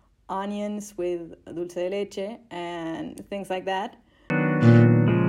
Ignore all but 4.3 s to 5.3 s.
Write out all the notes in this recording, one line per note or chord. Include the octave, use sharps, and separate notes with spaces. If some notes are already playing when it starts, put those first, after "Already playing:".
Already playing: D#3 F#3 B3 D4 F#4
A#2
C#3 F3 G#3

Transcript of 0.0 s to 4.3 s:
onions with dulce de leche and things like that.